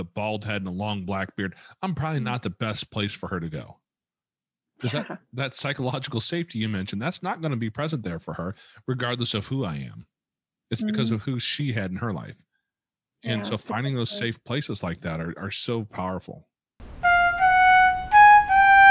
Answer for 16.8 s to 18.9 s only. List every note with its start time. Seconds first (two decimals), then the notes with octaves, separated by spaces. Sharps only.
17.04 F5
17.41 F#5
18.13 G#5
18.50 G5